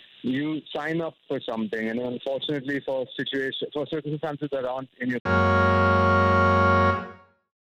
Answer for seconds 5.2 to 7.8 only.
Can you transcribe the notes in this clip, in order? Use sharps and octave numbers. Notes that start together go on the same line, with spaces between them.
F#2 F#3 G#3 A#3 C#5 F6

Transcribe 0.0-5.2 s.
you sign up for something, and unfortunately, for situation, for circumstances that aren't in your